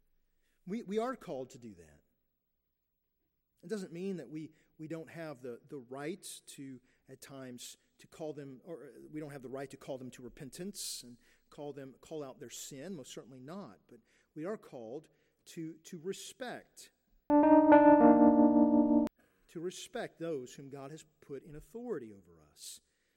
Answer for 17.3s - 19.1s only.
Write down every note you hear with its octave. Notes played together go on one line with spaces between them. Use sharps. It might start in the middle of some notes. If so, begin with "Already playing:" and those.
Already playing: D4
D#4
D4
A#3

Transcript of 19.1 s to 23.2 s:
to respect those whom God has put in authority over us.